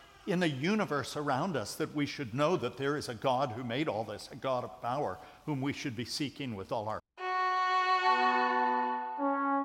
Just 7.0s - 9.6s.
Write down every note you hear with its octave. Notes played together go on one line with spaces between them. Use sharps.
F#4
B3 A5
C#4